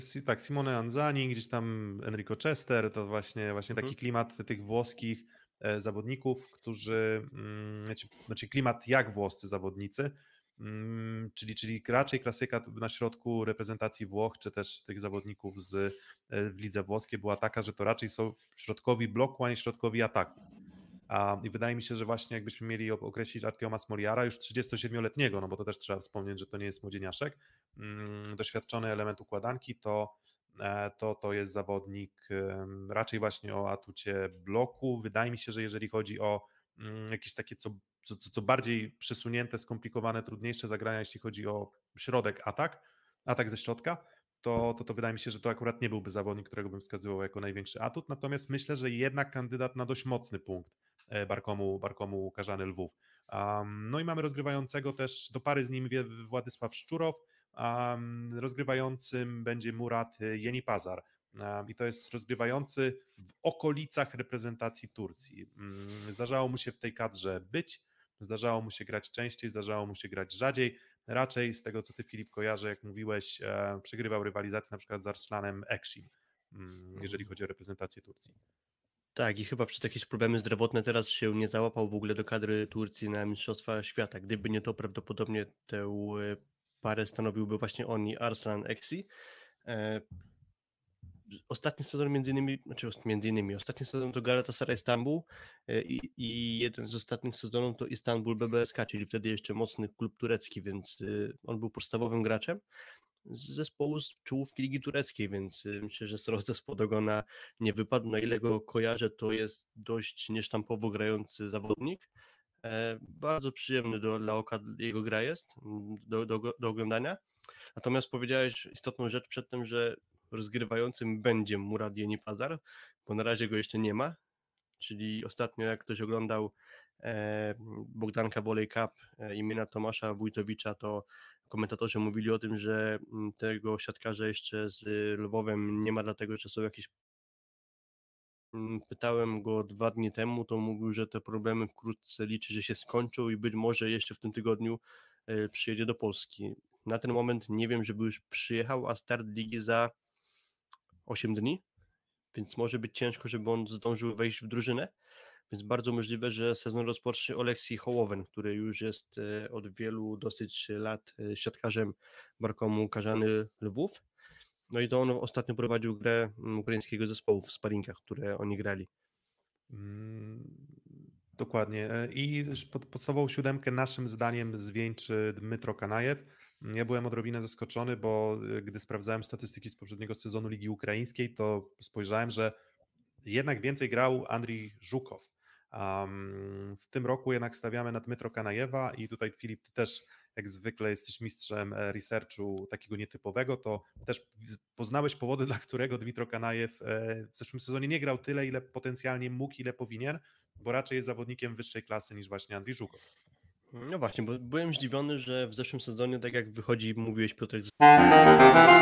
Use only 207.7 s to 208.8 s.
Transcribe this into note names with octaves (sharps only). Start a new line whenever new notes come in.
D3
F2
D#3
D#2
C3
E3
F4